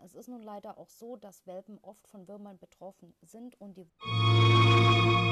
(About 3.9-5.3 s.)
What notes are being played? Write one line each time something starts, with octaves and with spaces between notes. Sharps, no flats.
A1 F3 A#3 F4 C#6 D#6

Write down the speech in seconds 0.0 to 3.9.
Es ist nun leider auch so, dass Welpen oft von Würmern betroffen sind und die